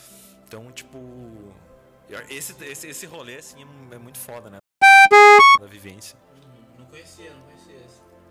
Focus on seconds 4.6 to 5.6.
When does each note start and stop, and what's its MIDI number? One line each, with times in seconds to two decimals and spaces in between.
4.82 5.05 79
5.12 5.38 68
5.39 5.55 85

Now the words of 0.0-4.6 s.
Então, tipo. Esse, esse, esse rolê, assim, é, é muito foda, né?